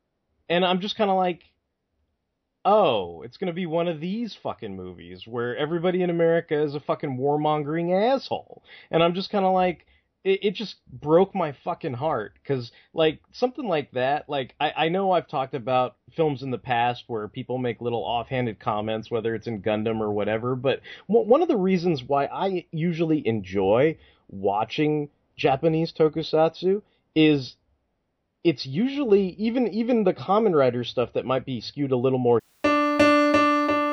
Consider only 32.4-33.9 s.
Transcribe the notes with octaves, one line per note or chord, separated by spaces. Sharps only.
D4
D4
D4
D4